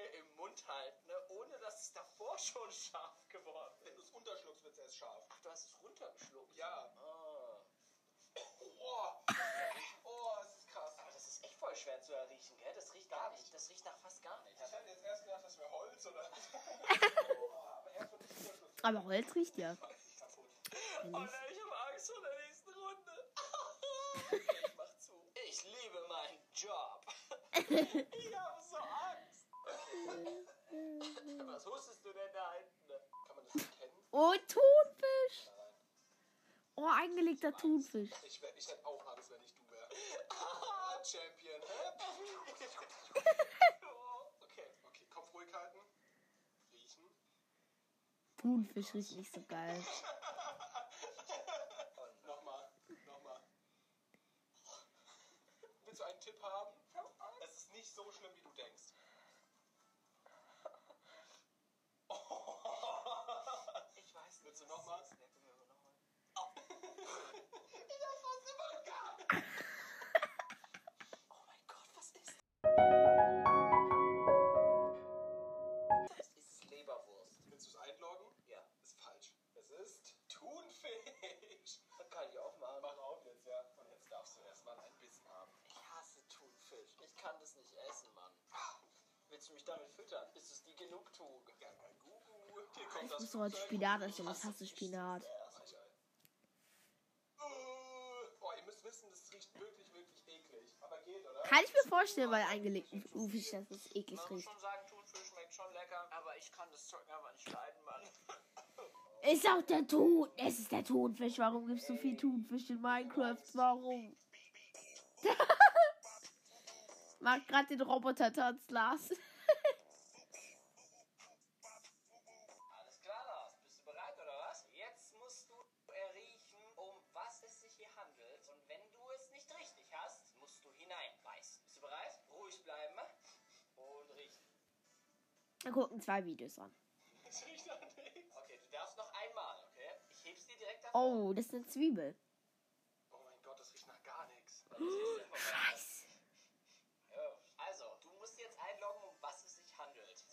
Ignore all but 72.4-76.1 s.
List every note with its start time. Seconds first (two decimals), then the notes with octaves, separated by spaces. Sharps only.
72.64 D#5
72.78 F#5
72.91 D#5
73.05 F#5
73.18 G#5
73.46 C#6
73.72 B5
73.91 C#6
74.27 C#5
74.55 D#5
75.90 G#5